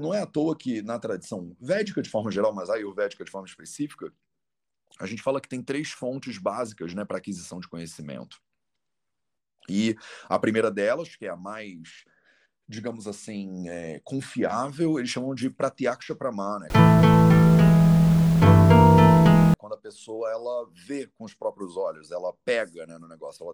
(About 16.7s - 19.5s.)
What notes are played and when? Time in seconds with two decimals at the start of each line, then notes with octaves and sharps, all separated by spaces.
16.74 A2 E3 A3
17.03 A3
17.30 G3
17.59 G#3
18.42 G2 E3 A3
18.70 A#3
18.98 A3
19.26 G#3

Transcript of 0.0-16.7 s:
Não é à toa que na tradição védica, de forma geral, mas ayurvédica de forma específica, a gente fala que tem três fontes básicas né, para aquisição de conhecimento. E a primeira delas, que é a mais, digamos assim, é, confiável, eles chamam de pratyaksha pramana, né?